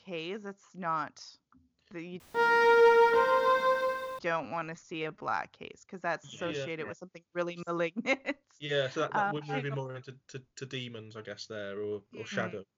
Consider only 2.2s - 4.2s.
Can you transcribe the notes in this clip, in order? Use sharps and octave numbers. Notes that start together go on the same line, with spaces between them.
A#4
C5